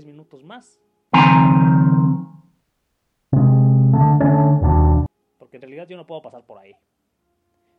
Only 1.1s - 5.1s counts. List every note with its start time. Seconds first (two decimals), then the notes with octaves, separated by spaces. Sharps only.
1.13 C#2 D#3 F3 C4 G#5 A#5
3.33 C3 G#3
3.93 D3 A3
4.20 D3 F#3 A3 C#4
4.61 D#1 D#2 B2 D4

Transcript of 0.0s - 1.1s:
minutos más,